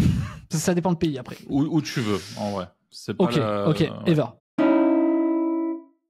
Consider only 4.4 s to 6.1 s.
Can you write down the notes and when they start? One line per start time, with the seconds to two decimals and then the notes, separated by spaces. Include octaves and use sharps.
4.58 C#4 D#4 E4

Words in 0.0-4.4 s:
Ça, dépend de pays après. Où, où tu veux, en vrai. C'est pas Ok, la- ok, ouais, Eva.